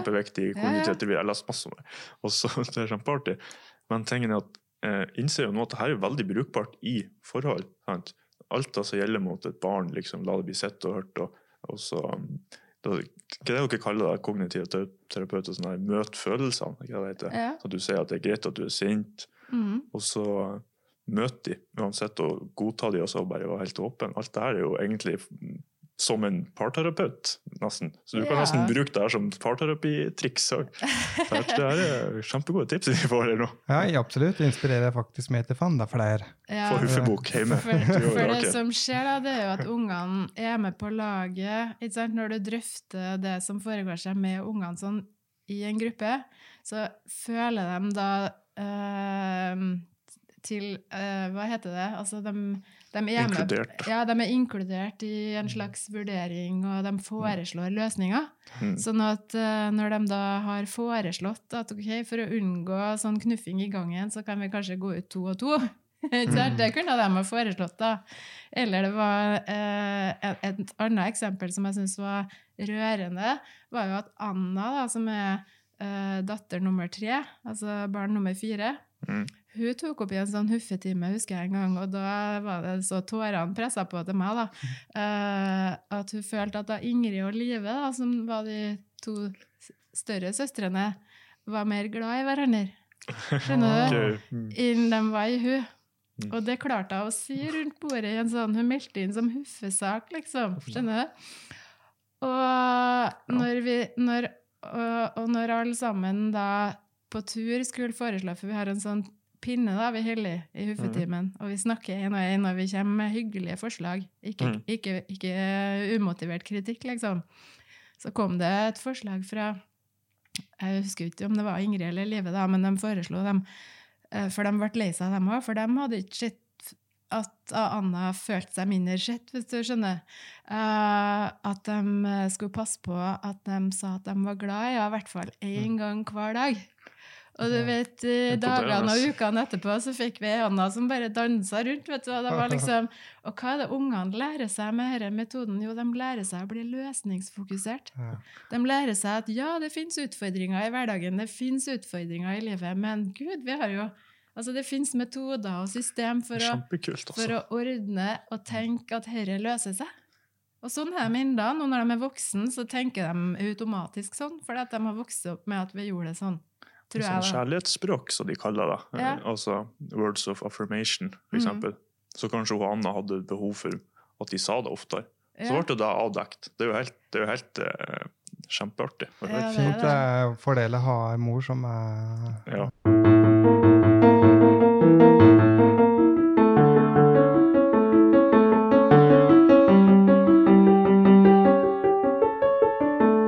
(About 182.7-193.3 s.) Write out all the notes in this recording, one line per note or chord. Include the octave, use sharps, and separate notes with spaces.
A2
A2
A2
A#3
A2
A2
A#3
A2
A#3
A#3
E3
A#3
A2
A2
A#3
A#3
E4
E4
A3
D3
A3
D3
C#4
E4
C#4
A3
E4
C#4
A3
A3
C#4
D3
C#4
E4
C#4
G3
G3
C#4
E4
G3
G4
G3
G3
G4
C#4
G4
G4
C#4
A4
C#5
A4
D4
A3